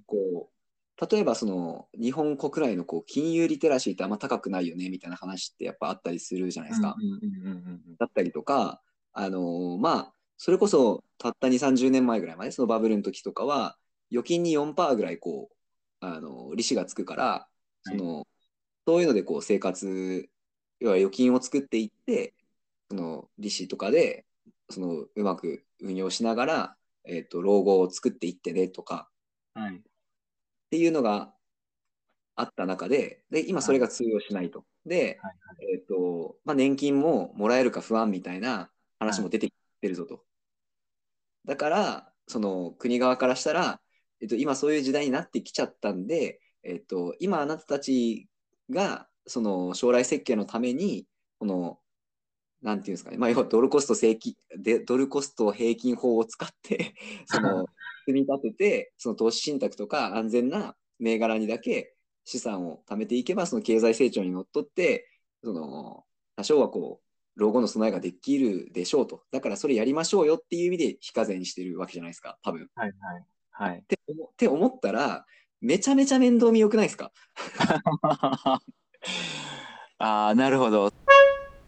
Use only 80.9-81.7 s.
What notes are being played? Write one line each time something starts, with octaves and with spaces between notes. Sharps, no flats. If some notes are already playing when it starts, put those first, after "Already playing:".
C#5